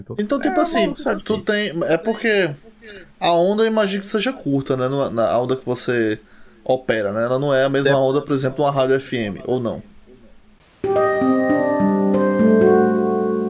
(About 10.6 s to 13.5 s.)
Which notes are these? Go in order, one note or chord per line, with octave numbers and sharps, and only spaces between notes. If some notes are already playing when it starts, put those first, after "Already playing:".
G4
D#5
C4
D4
G3
C5
A3
F#4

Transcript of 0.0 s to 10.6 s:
Então, então tipo é, assim, tu tem. É porque a onda eu imagino que seja curta, né? Na onda que você opera, né? Ela não é a mesma onda, por exemplo, uma rádio FM, ou não?